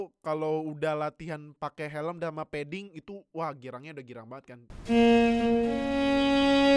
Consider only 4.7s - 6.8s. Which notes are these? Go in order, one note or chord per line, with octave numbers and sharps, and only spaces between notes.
A#3
C#4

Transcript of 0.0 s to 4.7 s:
kalau udah latihan pakai helm dan sama padding itu wah girangnya udah girang banget kan.